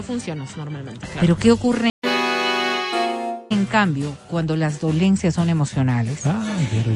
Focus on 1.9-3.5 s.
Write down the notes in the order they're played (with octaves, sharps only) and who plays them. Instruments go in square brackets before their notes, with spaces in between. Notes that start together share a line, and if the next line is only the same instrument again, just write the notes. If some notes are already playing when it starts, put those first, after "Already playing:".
[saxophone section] E3 G3 B3 [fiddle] F#4 G#4
[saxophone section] A#3 C4 F4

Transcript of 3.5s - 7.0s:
en cambio cuando las dolencias son emocionales? Ay,